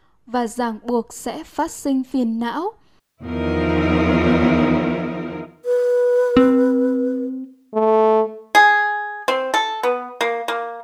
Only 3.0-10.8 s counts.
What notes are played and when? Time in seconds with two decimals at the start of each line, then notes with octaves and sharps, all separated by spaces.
3.23 E2 D#3 F3 D#4 E4 A#4
5.65 B4
6.37 C4
7.74 A3
8.55 G#4
9.28 C4
9.54 A4
9.83 B3
10.21 A#3
10.48 A#3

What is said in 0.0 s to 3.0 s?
và ràng buộc sẽ phát sinh phiền não.